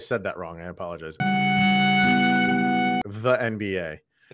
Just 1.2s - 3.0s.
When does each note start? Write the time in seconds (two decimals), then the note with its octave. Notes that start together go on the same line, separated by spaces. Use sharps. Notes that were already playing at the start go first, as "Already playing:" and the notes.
Already playing: C#3 E3 G3 F#5
1.56 C#3 E3 G3
2.02 F#3 B3 E4 G4
2.47 F#3 B3 E4 G4 F#5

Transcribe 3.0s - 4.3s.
The NBA